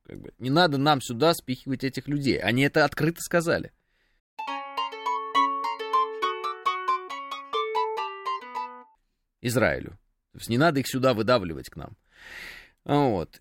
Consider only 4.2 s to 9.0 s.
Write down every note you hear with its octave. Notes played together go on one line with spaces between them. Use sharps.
A5
C#4 G#5 A#5
A#5 C6
A4
B5 C#6
C#4 B5 C#6
A#5 C6
A4
C6 D6
F#4 C#6 D#6
D6 E6
F#4 C#6 D#6
C6 D6
C#4 B5 C#6
C#6 D#6
A4 C6 D6
A5 B5
G4 A5 B5
A#5 C6
B3
A5 B5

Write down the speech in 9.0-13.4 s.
Израилю. То есть не надо их сюда выдавливать к нам. Вот.